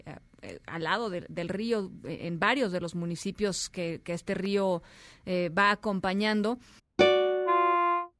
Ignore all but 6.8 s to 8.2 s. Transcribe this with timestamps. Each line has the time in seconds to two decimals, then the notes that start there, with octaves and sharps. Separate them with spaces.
6.99 F#4 D5
7.47 F4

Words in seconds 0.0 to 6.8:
eh, al lado del río, eh, en varios de los municipios que, este río eh, va acompañando,